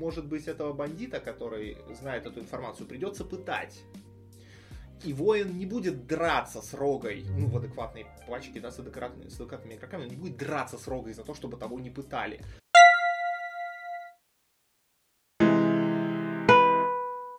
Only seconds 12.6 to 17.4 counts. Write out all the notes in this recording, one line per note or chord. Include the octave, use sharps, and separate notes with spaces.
F5 B6
C3 E3 G#3
B4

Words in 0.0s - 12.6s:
Может быть, этого бандита, который знает эту информацию, придется пытать и воин не будет драться с рогой, ну, в адекватной пачке, да, с адекватными, с адекватными игроками, он не будет драться с рогой за то, чтобы того не пытали.